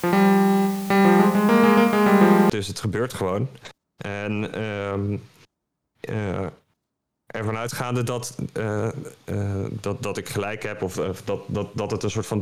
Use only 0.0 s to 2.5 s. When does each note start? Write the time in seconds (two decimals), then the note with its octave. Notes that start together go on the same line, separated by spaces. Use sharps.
0.03 F3
0.13 G3
0.90 G3
1.05 F3
1.19 G#3
1.35 G#3
1.49 A#3
1.64 G#3
1.77 A#3
1.93 G#3
2.06 G3
2.21 F3